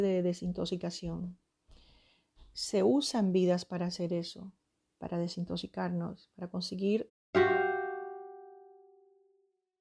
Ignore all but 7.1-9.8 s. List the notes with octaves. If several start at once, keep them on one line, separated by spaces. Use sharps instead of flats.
F#4 G4 F5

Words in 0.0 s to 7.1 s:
de desintoxicación. Se usan vidas para hacer eso, para desintoxicarnos, para conseguir